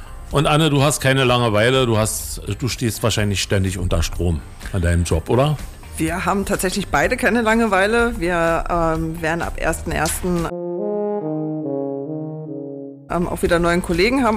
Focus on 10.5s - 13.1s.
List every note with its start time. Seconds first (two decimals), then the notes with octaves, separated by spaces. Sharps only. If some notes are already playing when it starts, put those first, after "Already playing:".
Already playing: F3
10.79 G#3
11.21 D#3
11.63 C#3
12.06 D#3
12.48 C#3